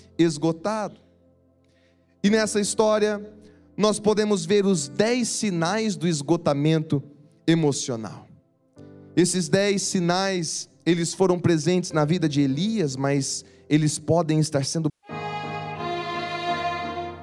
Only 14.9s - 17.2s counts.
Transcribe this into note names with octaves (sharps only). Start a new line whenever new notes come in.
G#2 D#3 A#3 D#4 G#4
G#2 D#3 A#3 D#4
G#2 D#3 A#3 D#4 F4
G#2 D#3 A#3 D#4
F2 D#3 A#3 D#4
F2 D#3 A#3 D#4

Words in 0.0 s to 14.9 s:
esgotado. E nessa história, nós podemos ver os dez sinais do esgotamento emocional. Esses dez sinais, eles foram presentes na vida de Elias, mas eles podem estar sendo